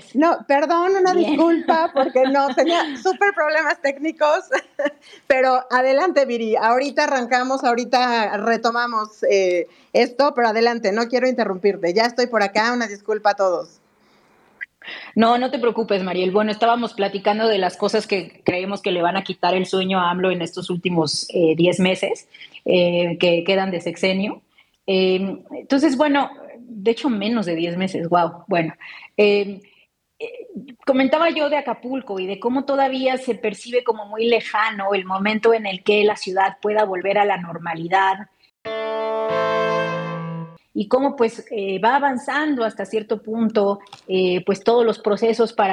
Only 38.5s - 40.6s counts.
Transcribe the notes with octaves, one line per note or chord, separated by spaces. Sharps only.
A3 D4
E3 A4 C5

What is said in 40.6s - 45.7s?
y cómo pues eh, va avanzando hasta cierto punto eh, pues todos los procesos para